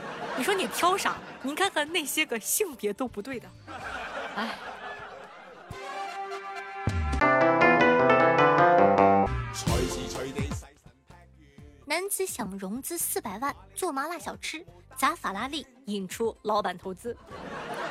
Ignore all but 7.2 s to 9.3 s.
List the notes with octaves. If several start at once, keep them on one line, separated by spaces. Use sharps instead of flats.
C3 D4
E3 E4
E2 F4
E2 B4
C3
A4
E3
D3 B4
F3
G2
G2